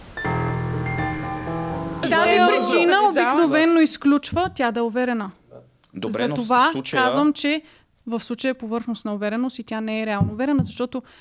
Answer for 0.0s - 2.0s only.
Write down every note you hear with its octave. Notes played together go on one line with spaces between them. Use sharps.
A6
E1 C7
E1
D#3
C7
D#2 A6
D#2
E3
F#1